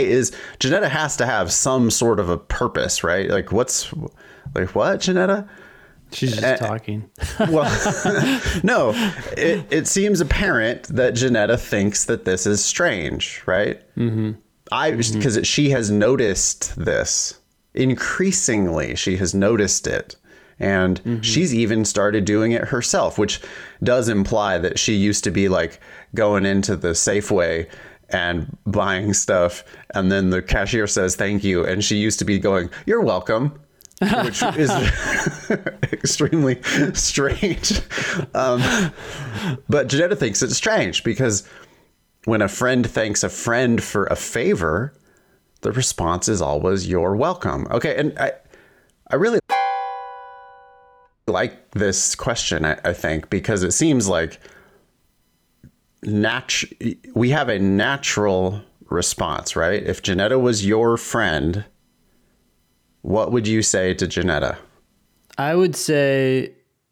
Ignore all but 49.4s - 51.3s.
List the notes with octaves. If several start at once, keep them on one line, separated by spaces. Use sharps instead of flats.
B4 C#5 G5 C6